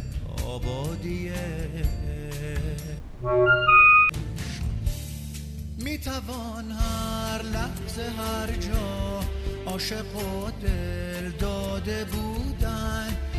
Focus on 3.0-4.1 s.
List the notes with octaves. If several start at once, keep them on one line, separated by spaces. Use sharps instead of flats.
B2
F6
D#6